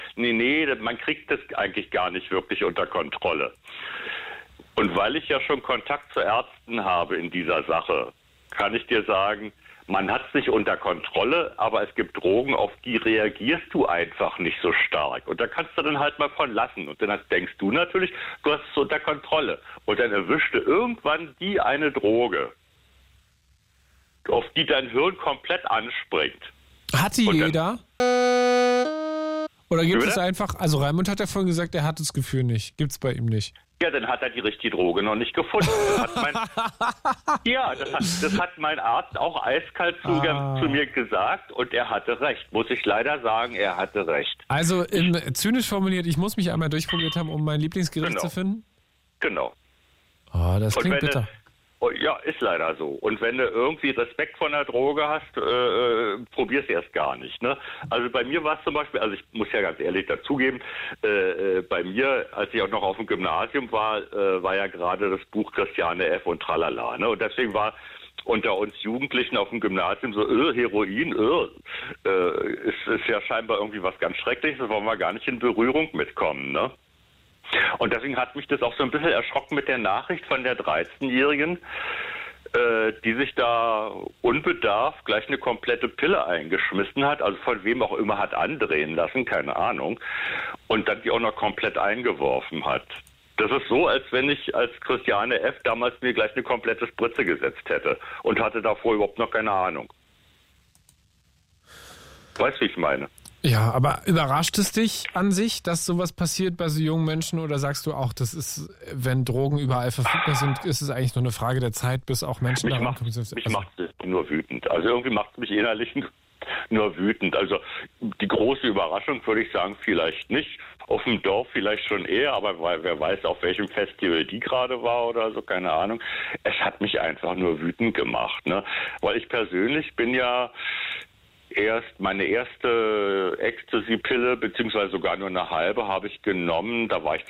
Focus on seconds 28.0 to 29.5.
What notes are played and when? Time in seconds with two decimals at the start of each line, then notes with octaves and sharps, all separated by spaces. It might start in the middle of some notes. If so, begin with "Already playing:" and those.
Already playing: B3
28.85 D#4